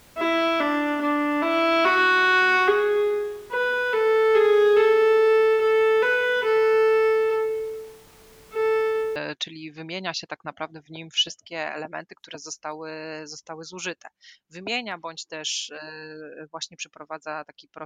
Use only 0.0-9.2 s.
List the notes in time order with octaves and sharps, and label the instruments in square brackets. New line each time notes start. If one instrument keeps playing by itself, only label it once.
[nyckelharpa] E4
D4
D4
E4
F#4
G#4
B4
A4
G#4
A4
A4
B4
A4
A4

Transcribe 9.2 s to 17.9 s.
czyli wymienia się tak naprawdę w nim wszystkie elementy, które zostały, zostały zużyte. Wymienia bądź też właśnie przeprowadza taki